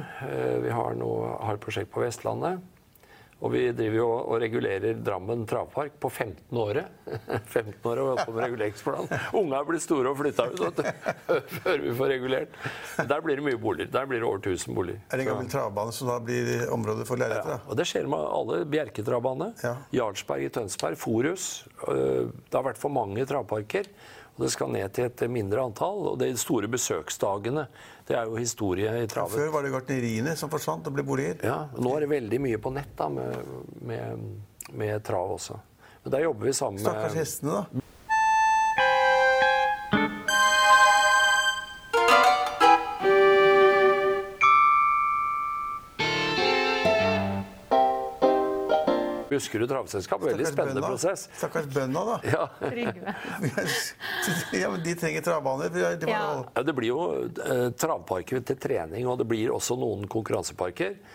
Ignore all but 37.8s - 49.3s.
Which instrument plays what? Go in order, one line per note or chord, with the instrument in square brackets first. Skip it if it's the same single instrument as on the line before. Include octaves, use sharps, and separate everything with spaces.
[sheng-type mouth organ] A5
[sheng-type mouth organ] C5 G5 [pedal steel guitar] G#5 B5
[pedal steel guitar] G#5
G#3 D4 A4
[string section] D#5 G#5 C6 [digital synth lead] G6
[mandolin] F4 A#4
B3 C4 D5 F5
D5 F#5
D6
E4 G#4 B4 G5
[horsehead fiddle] G4 D5
[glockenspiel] D6 E6 C#7 D7
[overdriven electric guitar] D#3 F4 [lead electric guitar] A4
[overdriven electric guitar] C4 [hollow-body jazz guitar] F#4 G#4
[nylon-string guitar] E5
[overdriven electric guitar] G2
[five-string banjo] C4 G4 A#4 E5
C4 D#4 G4 C5 E5
A#4 D#5 G5
A#3 C4 D4 F4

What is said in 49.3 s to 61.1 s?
Buskerud Travselskap. Veldig Stakkars spennende bønda. prosess. Stakkars bønda, da. Ja. Ja, men De trenger travbaner. de Ja. Ja, Det blir jo eh, travparker til trening, og det blir også noen konkurranseparker.